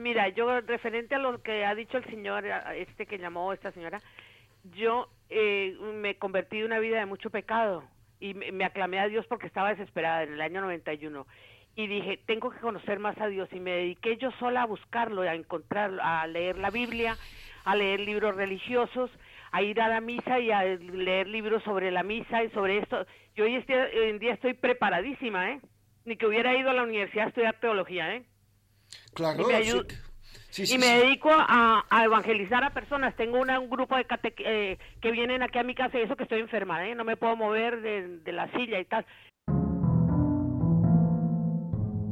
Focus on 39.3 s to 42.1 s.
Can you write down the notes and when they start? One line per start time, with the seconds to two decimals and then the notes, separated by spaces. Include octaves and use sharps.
39.48 D#2 C#3 F3 G#3
39.83 E2 B2 E3 F#3
40.07 C2 F#2 B2 D4
40.59 A2 E3
40.83 E3 F3 A3 A#3
41.73 G#2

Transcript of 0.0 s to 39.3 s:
Mira, yo referente a lo que ha dicho el señor, a- este que llamó esta señora, yo eh, me convertí en una vida de mucho pecado y me, me aclamé a Dios porque estaba desesperada en el año 91 y dije, tengo que conocer más a Dios y me dediqué yo sola a buscarlo, a encontrarlo, a leer la Biblia, a leer libros religiosos, a ir a la misa y a leer libros sobre la misa y sobre esto. Yo hoy, hoy en día estoy preparadísima, ¿eh? Ni que hubiera ido a la universidad a estudiar teología, ¿eh? Claro. Y me sí. Sí, y me sí. dedico a, a evangelizar a personas. Tengo una- un grupo de cate- eh, que vienen aquí a mi casa y eso que estoy enferma, ¿eh? no me puedo mover de, de la silla y tal.